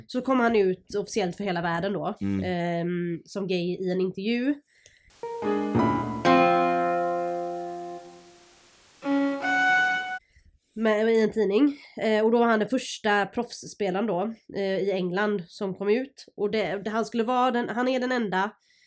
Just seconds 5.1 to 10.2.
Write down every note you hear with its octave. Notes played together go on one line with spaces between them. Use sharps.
A#4
G#3 D4 G#4
D2 A#2 C#4 E4 D#5 B5
F3 C4
C#4
F#5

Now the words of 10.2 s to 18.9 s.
Med, i en tidning. Eh, och då var han den första proffsspelaren då eh, i England som kom ut. Och det, det, han skulle vara den, han är den enda